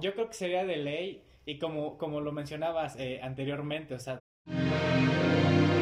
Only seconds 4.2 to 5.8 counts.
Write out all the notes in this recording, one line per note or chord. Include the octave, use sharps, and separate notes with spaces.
F2 C3 D#3 D#4
G2 D#3 F4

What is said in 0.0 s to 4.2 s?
Yo creo que sería de ley y como, como lo mencionabas eh, anteriormente, o sea,